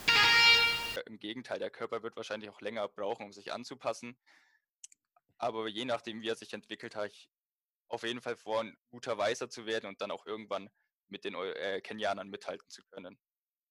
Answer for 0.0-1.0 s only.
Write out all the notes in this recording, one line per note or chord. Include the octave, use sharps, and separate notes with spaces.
A#4
G#4
A#4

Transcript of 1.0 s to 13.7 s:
Im Gegenteil, der Körper wird wahrscheinlich auch länger brauchen, um sich anzupassen. Aber je nachdem, wie er sich entwickelt, habe ich auf jeden Fall vor, ein guter Weißer zu werden und dann auch irgendwann mit den äh, Kenianern mithalten zu können.